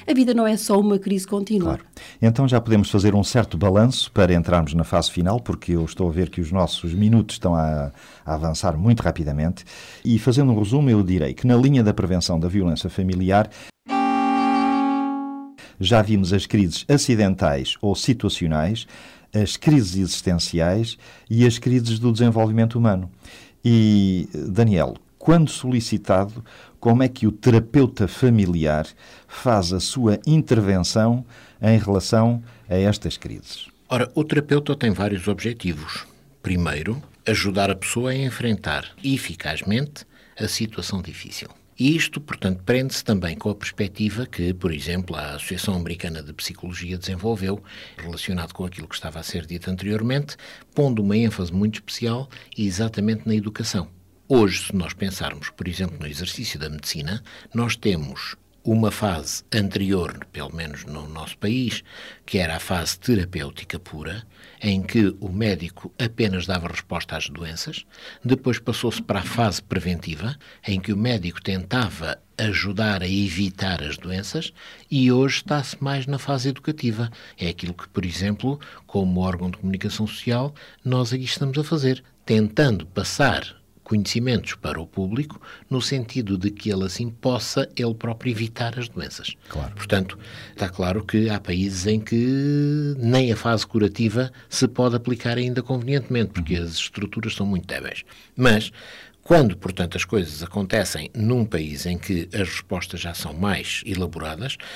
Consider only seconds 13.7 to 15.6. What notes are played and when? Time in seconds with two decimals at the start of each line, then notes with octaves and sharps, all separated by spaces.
13.89 A#3 C#4 G4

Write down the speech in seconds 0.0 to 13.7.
A vida não é só uma crise contínua. Claro. Então já podemos fazer um certo balanço para entrarmos na fase final, porque eu estou a ver que os nossos minutos estão a, a avançar muito rapidamente. E fazendo um resumo, eu direi que na linha da prevenção da violência familiar